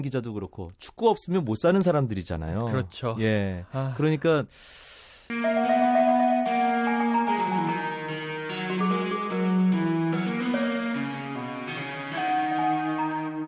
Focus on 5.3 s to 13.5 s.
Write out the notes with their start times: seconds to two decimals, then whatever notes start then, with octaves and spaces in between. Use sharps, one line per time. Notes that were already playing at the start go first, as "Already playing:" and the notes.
Already playing: A#3
5.44 E5
5.57 F#5
5.64 B3 E5
5.82 F#5
5.95 E5
6.08 F#5
6.20 E5
6.46 A#3 F#5
6.87 G#5
7.00 G#5
7.14 A#5
7.27 G#3 G#5
7.38 F#3 A#5
7.48 F#3 G#5
7.58 E3
7.68 D#3 A#5
8.10 D#3
8.50 F#3
8.70 F#4
8.79 F#3 G#4
8.91 G#3 A#4
9.11 G#4
9.32 F#3 A#4
9.73 E3
10.13 F#3 B4
10.27 A#3
10.40 B3
10.54 A#3 C#5
10.95 C#3
11.35 B2
11.68 D#3
11.77 C#3
12.12 E3
12.17 D#3 F#5
12.51 F#5
12.59 G#5
12.99 A#5